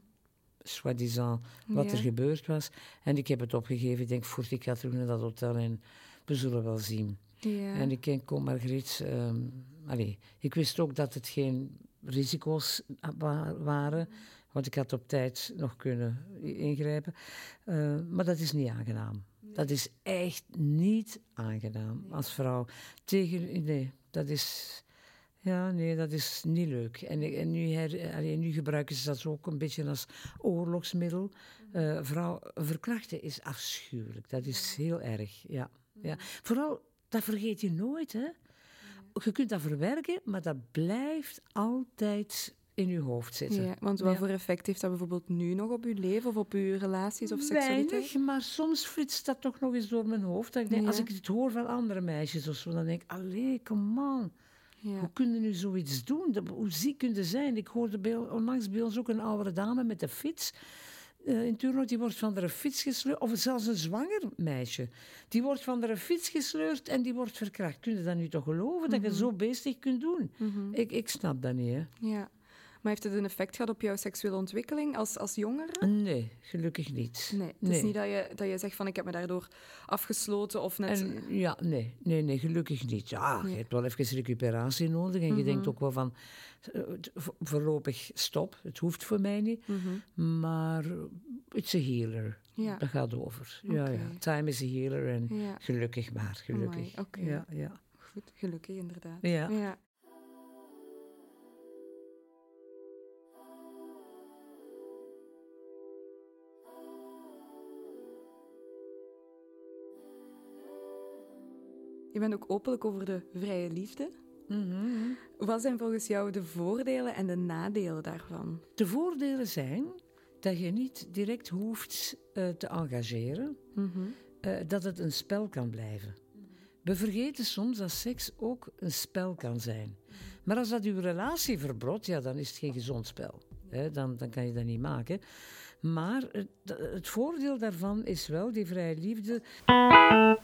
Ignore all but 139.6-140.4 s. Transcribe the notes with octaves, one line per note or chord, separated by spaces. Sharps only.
B3
E4 G#4 B4
A3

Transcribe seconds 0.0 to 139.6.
soi-disant, wat Ja. er gebeurd was. En ik heb het opgegeven. Ik denk, voert, ik ga terug naar dat hotel en we zullen wel zien. Ja. En ik ken Con Margriet. allee, ik wist ook dat het geen risico's wa- waren. Want ik had op tijd nog kunnen ingrijpen. Eh, maar dat is niet aangenaam. Dat is echt niet aangenaam als vrouw. Tegen, nee, dat is... Ja, nee, dat is niet leuk. En, en nu, her, allee, nu gebruiken ze dat ook een beetje als oorlogsmiddel. Eh, vrouw verkrachten is afschuwelijk. Dat is heel erg, ja. ja. Vooral, dat vergeet je nooit, hè. Je kunt dat verwerken, maar dat blijft altijd in je hoofd zitten. Ja, want wat Ja. voor effect heeft dat bijvoorbeeld nu nog op uw leven of op uw relaties of seksualiteit? Weinig, maar soms flitst dat toch nog eens door mijn hoofd. Dat ik denk, Ja. Als ik het hoor van andere meisjes of zo, dan denk ik, allee, come on. Ja. Hoe kun je nu zoiets doen? Hoe ziek kun je zijn? Ik hoorde bij, onlangs bij ons ook een oudere dame met de fiets. eh, in Turnhout, die wordt van de fiets gesleurd. Of zelfs een zwanger meisje. Die wordt van de fiets gesleurd en die wordt verkracht. Kun je dat nu toch geloven, dat je het zo beestig kunt doen? ik, ik snap dat niet, hè. ja. Maar heeft het een effect gehad op jouw seksuele ontwikkeling als, als jongere? Nee, gelukkig niet. Nee, het is niet dat je, dat je zegt van ik heb me daardoor afgesloten of net... En, ja, nee, nee, nee, gelukkig niet. Ja, je hebt wel even recuperatie nodig. En je denkt ook wel van, eh, het- vo- voorlopig stop. Het hoeft voor mij niet. Maar it's a healer. Ja. Dat gaat over. Ja, ja. Time is a healer. En Ja. gelukkig maar, gelukkig. Oké. Ja, ja. Goed, gelukkig inderdaad. Ja. ja. Je bent ook openlijk over de vrije liefde. Mhm. Wat zijn volgens jou de voordelen en de nadelen daarvan? De voordelen zijn dat je niet direct hoeft eh, te engageren. eh, dat het een spel kan blijven. We vergeten soms dat seks ook een spel kan zijn. Maar als dat uw relatie verbrot, ja, dan is het geen gezond spel. Dan, dan kan je dat niet maken. Maar het, het voordeel daarvan is wel, die vrije liefde,